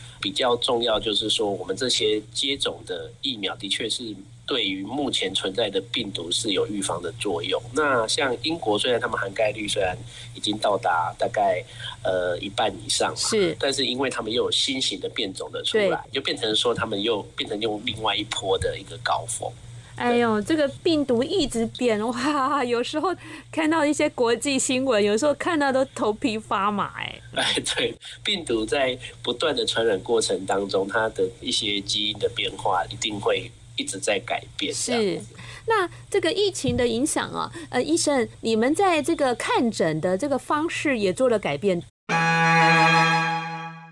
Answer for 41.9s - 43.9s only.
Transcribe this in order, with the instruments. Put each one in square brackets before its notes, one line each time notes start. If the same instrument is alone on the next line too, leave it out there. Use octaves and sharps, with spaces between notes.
[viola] E3 G#5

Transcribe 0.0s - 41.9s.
比较重要就是说，我们这些接种的疫苗的确是。对于目前存在的病毒是有预防的作用。那像英国，虽然他们涵盖率虽然已经到达大概呃一半以上，是，但是因为他们又有新型的变种的出来，就变成说他们又变成用另外一波的一个高峰。哎呦，这个病毒一直变哇！有时候看到一些国际新闻，有时候看到都头皮发麻哎。哎， 对，病毒在不断的传染过程当中，它的一些基因的变化一定会。一直在改变。是，那这个疫情的影响啊，呃，医生，你们在这个看诊的这个方式也做了改变。